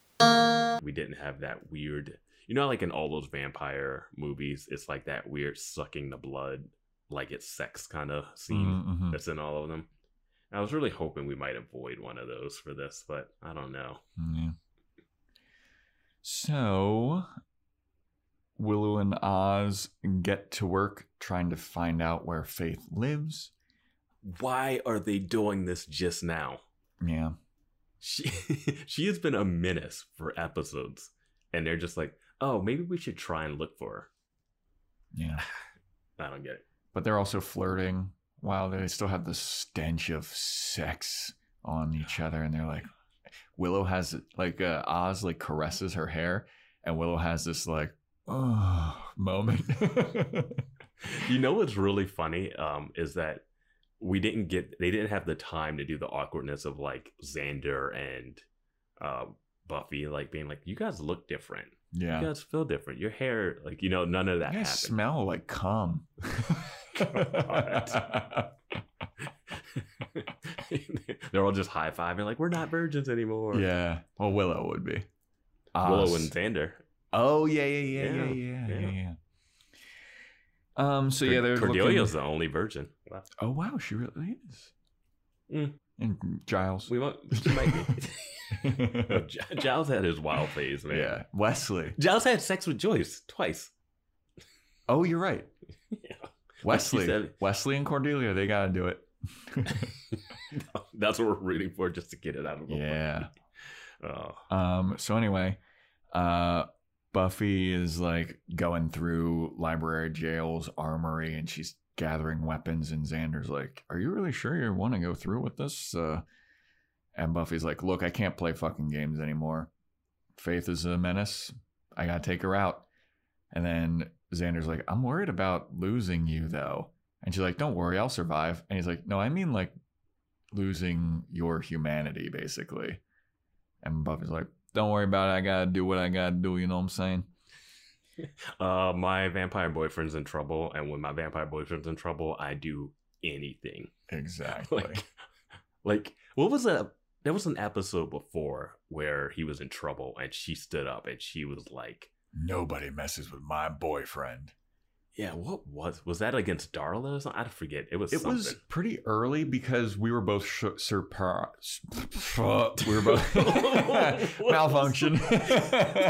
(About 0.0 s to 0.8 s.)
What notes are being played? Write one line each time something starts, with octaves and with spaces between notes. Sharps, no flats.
A#3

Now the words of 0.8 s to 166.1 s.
we didn't have that weird, you know, like in all those vampire movies, it's like that weird sucking the blood, like it's sex kind of scene Mhm. that's in all of them. I was really hoping we might avoid one of those for this, but I don't know. Yeah. So Willow and Oz get to work trying to find out where Faith lives. Why are they doing this just now? Yeah. She she has been a menace for episodes, and they're just like, oh, maybe we should try and look for her. Yeah. I don't get it. But they're also flirting while they still have the stench of sex on each other. And they're like, Willow has like uh, Oz like caresses her hair, and Willow has this like, oh moment. You know what's really funny um, is that we didn't get they didn't have the time to do the awkwardness of like Xander and uh, Buffy like being like you guys look different, yeah. you guys feel different, your hair like you know none of that You guys happened. smell like cum. They're all just high fiving like we're not virgins anymore. yeah. Well, Willow would be. Willow and Xander. Oh yeah, yeah, yeah, yeah, Yeah, yeah. Um. So yeah, they're Cordelia's the only virgin. Oh wow, she really is. Mm. And Giles. We want. She might be. Giles had his wild phase, man. yeah, Wesley. Giles had sex with Joyce twice. Oh, you're right. Yeah. Wesley, said- Wesley and Cordelia, they gotta do it. That's what we're rooting for, just to get it out of the way. Yeah. Oh, Um. So anyway, uh, Buffy is like going through library jail's armory, and she's gathering weapons. And Xander's like, "Are you really sure you want to go through with this?" Uh, and Buffy's like, "Look, I can't play fucking games anymore. Faith is a menace. I gotta take her out." And then Xander's like, "I'm worried about losing you, though." And she's like, "Don't worry, I'll survive." And he's like, "No, I mean like losing your humanity, basically." And Buffy's like, "Don't worry about it. I gotta do what I gotta do." You know what I'm saying? uh, my vampire boyfriend's in trouble, and when my vampire boyfriend's in trouble, I do anything. Exactly. Like, like what was a there was an episode before where he was in trouble, and she stood up, and she was like, Nobody messes with my boyfriend. "Yeah, what was was that against Darla? Or something? I forget. It was It something. was pretty early because we were both sh- surprised. we were both malfunction.